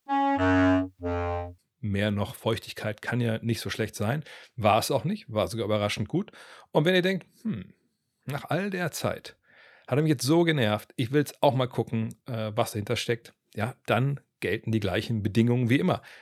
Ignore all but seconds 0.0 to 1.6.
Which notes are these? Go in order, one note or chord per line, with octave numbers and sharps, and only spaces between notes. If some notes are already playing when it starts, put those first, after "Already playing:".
C#4
F#2
F2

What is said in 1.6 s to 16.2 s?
mehr noch Feuchtigkeit kann ja nicht so schlecht sein. War es auch nicht, war sogar überraschend gut. Und wenn ihr denkt, hm, nach all der Zeit hat er mich jetzt so genervt, ich will es auch mal gucken, äh, was dahinter steckt, ja, dann gelten die gleichen Bedingungen wie immer.